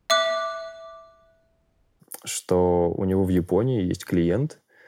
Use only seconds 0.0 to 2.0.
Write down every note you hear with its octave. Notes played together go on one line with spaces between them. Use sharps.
E5 D6 F#6